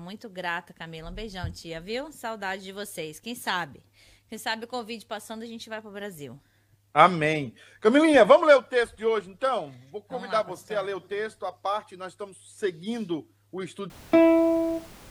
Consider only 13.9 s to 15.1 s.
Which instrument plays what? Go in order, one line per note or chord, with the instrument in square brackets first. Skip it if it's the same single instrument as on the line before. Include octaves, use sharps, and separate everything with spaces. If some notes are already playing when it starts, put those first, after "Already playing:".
[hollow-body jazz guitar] E4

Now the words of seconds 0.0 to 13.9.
Muito grata, Camila. Um beijão, tia, viu? Saudade de vocês. Quem sabe? Quem sabe o Covid passando, a gente vai pro Brasil. Amém. Camilinha, vamos ler o texto de hoje, então? Vou convidar lá, você a ler o texto, a parte, nós estamos seguindo o estudo